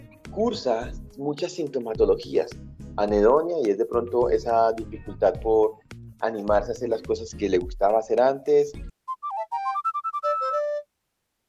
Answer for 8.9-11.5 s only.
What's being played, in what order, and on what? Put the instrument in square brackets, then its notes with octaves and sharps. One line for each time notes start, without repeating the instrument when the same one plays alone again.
[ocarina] C6
D6
G5
[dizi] E5 [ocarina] A5
[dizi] G5 [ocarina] A#5
[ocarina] C6
D6
E6
D6
E6
D6
[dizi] D5 [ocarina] E6
[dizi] C5
D5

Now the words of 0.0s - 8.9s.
cursa muchas sintomatologías, anedonia y es de pronto esa dificultad por animarse a hacer las cosas que le gustaba hacer antes,